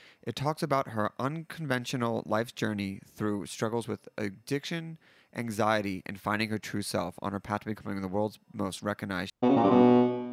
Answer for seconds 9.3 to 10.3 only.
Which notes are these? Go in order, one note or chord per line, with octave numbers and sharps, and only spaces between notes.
B2
C#3
A#2
G2
B2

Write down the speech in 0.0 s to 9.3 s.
It talks about her unconventional life's journey through struggles with addiction, anxiety, and finding her true self on her path to becoming the world's most recognized